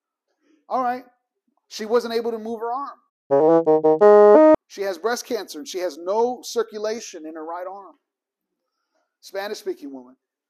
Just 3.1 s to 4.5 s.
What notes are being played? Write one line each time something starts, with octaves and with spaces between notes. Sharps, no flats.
C#3
D#3
E3
D#3
D#3
G#3
D#4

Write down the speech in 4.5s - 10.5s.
She has breast cancer and she has no circulation in her right arm. Spanish speaking woman